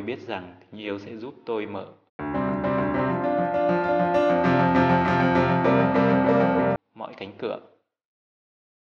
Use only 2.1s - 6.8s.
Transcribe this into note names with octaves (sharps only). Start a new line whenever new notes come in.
D2
C3 G3 C4
D2
C3 G3 C4
D2
C3 G3 C4
F3
D4 F4
F3
D4 F4
F3
D4 F4
F3
D4 F4
F2
C3 F3
F2
C3 F3
F2
C3 F3
F2
C3 F3
F2
C3 G3 A#3
F2
C3 G3 A#3
F2
C3 G3 A#3
F2
C3 G3 A#3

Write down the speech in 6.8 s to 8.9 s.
mọi cánh cửa.